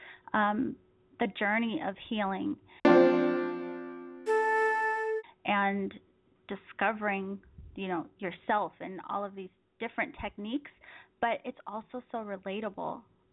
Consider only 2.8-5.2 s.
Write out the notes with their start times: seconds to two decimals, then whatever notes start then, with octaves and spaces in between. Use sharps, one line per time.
2.85 F3 C4 D4
4.27 A4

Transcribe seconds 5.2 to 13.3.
and discovering, you know, yourself and all of these different techniques, but it's also so relatable.